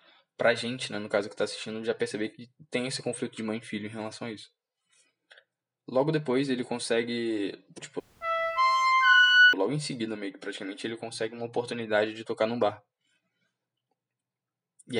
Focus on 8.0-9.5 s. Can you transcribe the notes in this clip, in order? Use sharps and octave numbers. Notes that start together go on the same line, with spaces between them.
E5
C6
F#6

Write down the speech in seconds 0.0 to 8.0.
Pra gente, né, no caso que tá assistindo, já perceber que tem esse conflito de mãe e filho em relação a isso. Logo depois ele consegue, tipo,